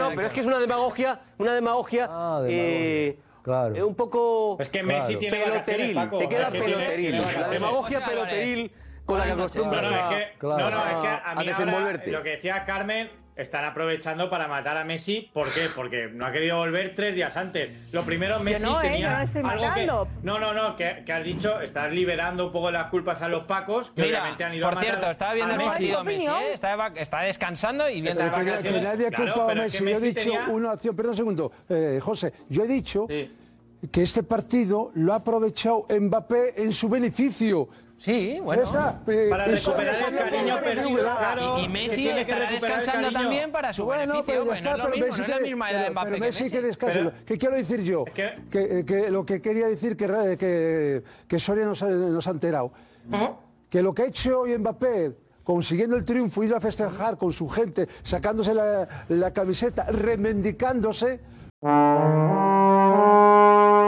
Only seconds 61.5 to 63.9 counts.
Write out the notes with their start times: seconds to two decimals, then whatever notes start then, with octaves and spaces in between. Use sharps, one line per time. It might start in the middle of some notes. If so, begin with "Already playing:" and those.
61.64 D3
61.95 D#3
62.28 G3
62.92 G#3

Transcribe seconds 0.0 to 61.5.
no, no, pero es que es una demagogia, una demagogia, Ah, demagogia. eh, Claro. eh, un poco Es que Messi Claro. tiene peloteril, Paco. te queda peloteril. tiene La demagogia José Álvarez. peloteril con la que noches. No, acostumbras no, a, es que, Claro. no, no, es que a a mí ahora, desenvolverte. lo que decía Carmen, están aprovechando para matar a Messi. ¿Por qué? Porque no ha querido volver tres días antes. Lo primero, Messi no, ¿eh? tenía no estoy algo matando. que... No, no, no, que, que has dicho, estás liberando un poco las culpas a los pacos, que Mira, obviamente han ido por a matar cierto, estaba viendo a el Messi. partido Messi. ¿eh? está, descansando y viendo de Que, nadie ha Claro, culpado a pero es Messi. Yo he dicho tenía- una acción, perdón un segundo, eh, José, yo he dicho Sí. que este partido lo ha aprovechado Mbappé en su beneficio. Sí, bueno. Eh, Para recuperar el cariño perdido, claro. Y que Messi estará descansando también para su Bueno, beneficio. pero ya Bueno, pero mismo, Messi no es la que- misma edad de pero- Mbappé pero que Messi que descanse. Pero- ¿Qué quiero decir yo? Es que- Que, que lo que quería decir que, que Soria nos ha, nos ha enterado. Que lo que ha hecho hoy Mbappé, consiguiendo el triunfo, ir a festejar con su gente, sacándose la, la camiseta, remendicándose,